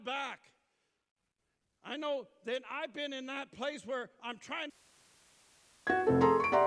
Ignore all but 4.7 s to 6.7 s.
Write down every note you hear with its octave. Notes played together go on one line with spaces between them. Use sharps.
F#4 G#6
F1 C4 A4
G#4 A4 A#5 C6
C#6 D7
G4 D5 E5 F#5 A#5 C6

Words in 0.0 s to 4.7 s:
back. I know that I've been in that place where I'm trying